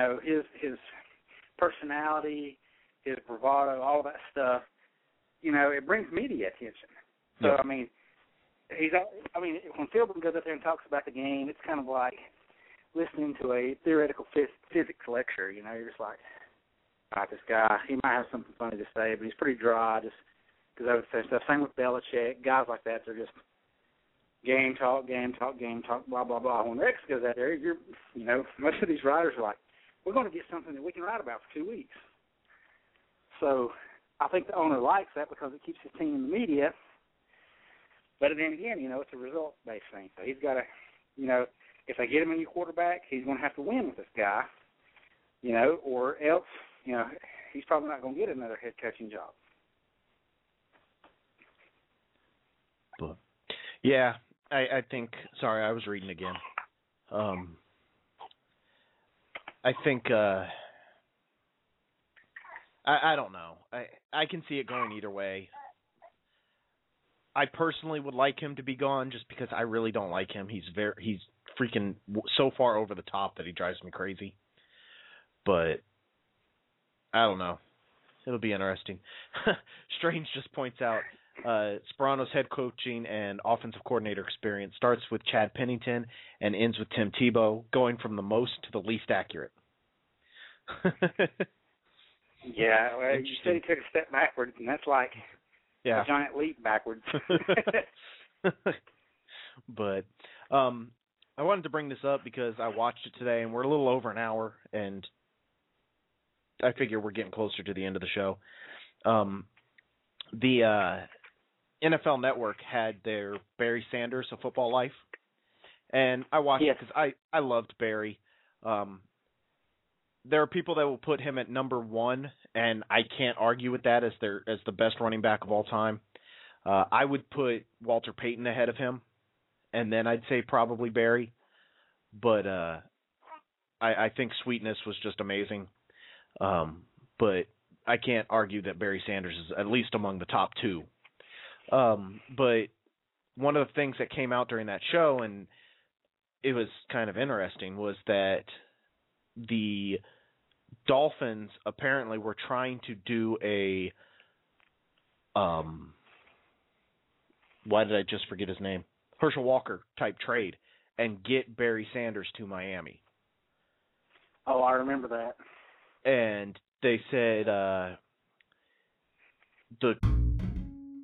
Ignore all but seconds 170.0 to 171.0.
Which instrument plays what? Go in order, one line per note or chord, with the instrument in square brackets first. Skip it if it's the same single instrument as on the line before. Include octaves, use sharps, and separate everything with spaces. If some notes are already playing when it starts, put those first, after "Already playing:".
[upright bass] A#1 E2
A#1 A#3
C#4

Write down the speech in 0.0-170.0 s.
know, his his personality, his bravado, all that stuff, you know, it brings media attention. So Yeah. I mean he's I mean when Philbin goes up there and talks about the game, it's kind of like listening to a theoretical phys- physics lecture, you know, you're just like about this guy. He might have something funny to say, but he's pretty dry just because I would say stuff. Same with Belichick, guys like that. They're just game talk, game talk, game talk, blah blah blah. When Rex goes out there, you're, you know, most of these writers are like, we're going to get something that we can write about for two weeks. So I think the owner likes that because it keeps his team in the media. But then again, you know, it's a result based thing. So he's got to, you know, if they get him a new quarterback, he's going to have to win with this guy, you know, or else, you know, he's probably not going to get another head coaching job. But yeah, I, I think. Sorry, I was reading again. Um, I think. uh I, I don't know. I I can see it going either way. I personally would like him to be gone just because I really don't like him. He's very he's freaking so far over the top that he drives me crazy. But I don't know. It'll be interesting. Strange just points out uh Sparano's head coaching and offensive coordinator experience starts with Chad Pennington and ends with Tim Tebow, going from the most to the least accurate. Yeah, well, you said he took a step backwards, and that's like yeah. a giant leap backwards. but um I wanted to bring this up because I watched it today and we're a little over an hour and I figure we're getting closer to the end of the show. Um the uh NFL Network had their Barry Sanders a Football Life and I watched Yes. it cuz I I loved Barry. Um there are people that will put him at number one, and I can't argue with that as their as the best running back of all time. Uh, I would put Walter Payton ahead of him, and then I'd say probably Barry. But uh, I, I think Sweetness was just amazing. Um, but I can't argue that Barry Sanders is at least among the top two. Um, but one of the things that came out during that show, and it was kind of interesting, was that the Dolphins apparently were trying to do a um why did I just forget his name? Herschel Walker type trade and get Barry Sanders to Miami. Oh, I remember that. And they said uh the